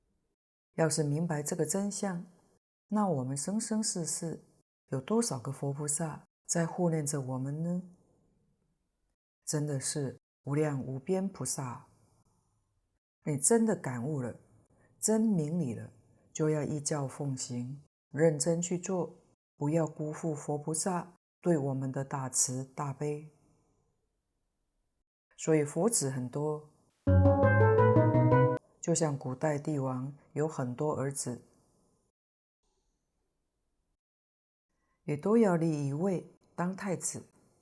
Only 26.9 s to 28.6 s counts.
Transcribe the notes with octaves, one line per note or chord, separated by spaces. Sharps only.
F#2 C#4
G2 C#4
G#2 C5
A4
A2 B4
A#2 D#4
B2 D#4
C3 B4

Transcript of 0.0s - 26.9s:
要是明白这个真相，那我们生生世世有多少个佛菩萨在护念着我们呢？真的是无量无边菩萨。你真的感悟了，真明理了，就要依教奉行，认真去做，不要辜负佛菩萨对我们的大慈大悲。所以佛子很多，